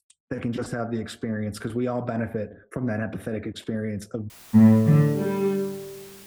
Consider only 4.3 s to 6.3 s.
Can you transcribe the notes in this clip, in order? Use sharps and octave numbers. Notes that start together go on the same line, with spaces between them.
A2
D3
G3